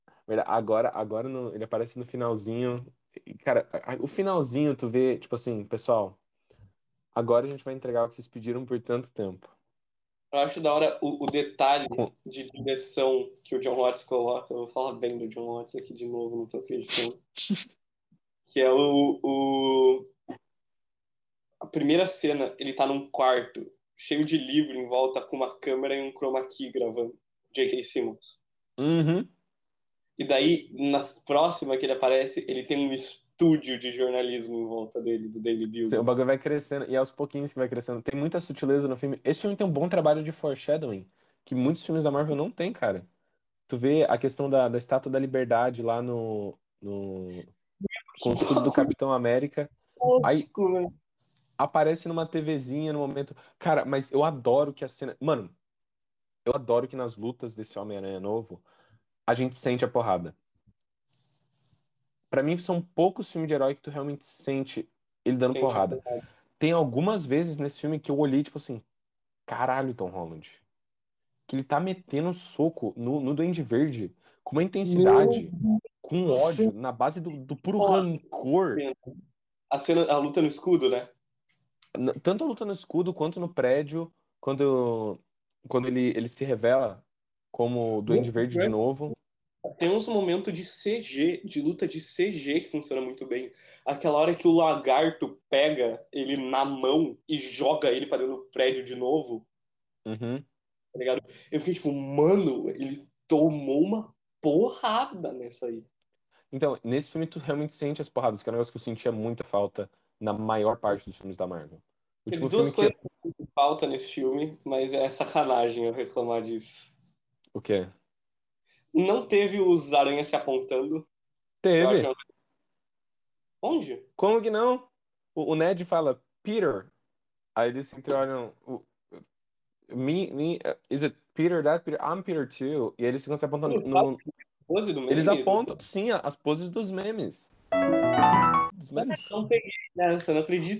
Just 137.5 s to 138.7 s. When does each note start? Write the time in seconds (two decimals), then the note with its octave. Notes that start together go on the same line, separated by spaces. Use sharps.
137.72 F#2 E5
137.82 C#5
137.88 E3 E5
138.03 B2 E5
138.13 F#5
138.17 B1
138.22 A5
138.33 E2 B5
138.42 E6
138.54 C#6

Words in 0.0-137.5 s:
Agora, agora no- ele aparece no finalzinho. Cara, o finalzinho, tu vê, tipo assim, pessoal, agora a gente vai entregar o que vocês pediram por tanto tempo. Eu acho da hora o, o detalhe Com- de direção que o John Watts coloca. Eu vou falar bem do John Watts aqui de novo, não tô acreditando. Que é o, o. A primeira cena, ele tá num quarto, cheio de livro em volta, com uma câmera e um chroma key gravando. J.K. Simmons. Uhum. E daí, nas próximas que ele aparece, ele tem um estúdio de jornalismo em volta dele, do Daily Bugle. O bagulho vai crescendo, e aos pouquinhos que vai crescendo. Tem muita sutileza no filme. Esse filme tem um bom trabalho de foreshadowing, que muitos filmes da Marvel não tem, cara. Tu vê a questão da, da Estátua da Liberdade lá no, no com o escudo do Capitão América. Aí- aparece numa TVzinha no momento. Cara, mas eu adoro que a cena. Mano, eu adoro que nas lutas desse Homem-Aranha novo, a gente sente a porrada. Pra mim, são poucos filmes de herói que tu realmente sente ele dando Sente porrada. Tem algumas vezes nesse filme que eu olhei, tipo assim, caralho, Tom Holland. Que ele tá metendo soco no, no Duende Verde com uma intensidade, com ódio, na base do, do puro Ó. rancor. A cena, a luta no escudo, né? Tanto a luta no escudo quanto no prédio, quando, quando ele, ele se revela como Duende Verde de novo. Tem uns momentos de CG, de luta de CG que funciona muito bem. Aquela hora que o lagarto pega ele na mão e joga ele pra dentro do prédio de novo, Uhum. tá ligado? Eu fiquei tipo, mano, ele tomou uma porrada nessa aí. Então, nesse filme tu realmente sente as porradas, que é um negócio que eu sentia muita falta na maior parte dos filmes da Marvel. Último duas filme que... coisas que falta nesse filme, mas é sacanagem eu reclamar disso. O quê? Não teve os aranhas se apontando. Teve. Sabe? Onde? Como que não? O, o Ned fala, Peter. Aí eles se olham. o- Me, me, uh, is it Peter that Peter? I'm Peter too. E eles ficam se apontando no. Pose do meme? Eles apontam, sim, as poses dos memes.